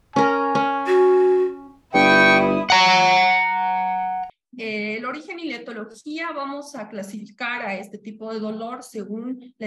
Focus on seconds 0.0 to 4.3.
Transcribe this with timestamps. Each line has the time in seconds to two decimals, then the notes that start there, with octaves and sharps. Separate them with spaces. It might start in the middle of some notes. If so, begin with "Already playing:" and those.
0.16 C#4 A#4 G#5
0.55 C#4
0.87 F#4
1.94 G1 G2 E4 G5 C#6 D#6
2.70 F#5 A#5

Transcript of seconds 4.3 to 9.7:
El origen y la etiología, vamos a clasificar a este tipo de dolor según la